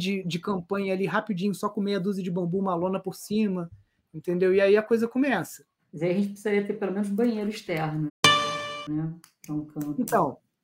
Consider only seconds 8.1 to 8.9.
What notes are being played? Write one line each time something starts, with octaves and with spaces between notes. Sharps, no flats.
D5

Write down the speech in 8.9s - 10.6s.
né? Então,